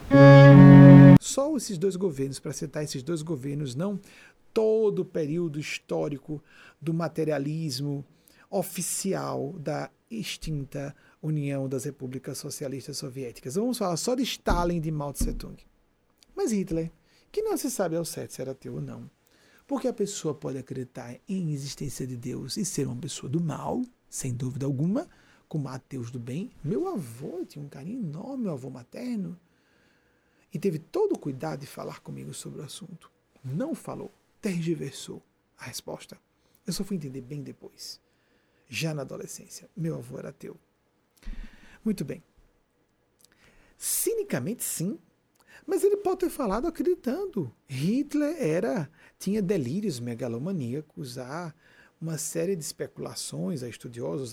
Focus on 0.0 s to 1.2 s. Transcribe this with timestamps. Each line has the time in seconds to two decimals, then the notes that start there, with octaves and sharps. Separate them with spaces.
0.14 C#3 C#4
0.55 F#3